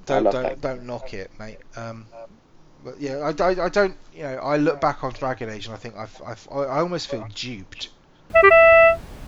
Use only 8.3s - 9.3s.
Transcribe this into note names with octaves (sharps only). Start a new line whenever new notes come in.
E5
G4
E5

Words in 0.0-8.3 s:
Don't don't that. don't knock it, mate. Um, but yeah, I, I, I don't you know I look back on Dragon Age and I think I've, I've I I almost feel duped.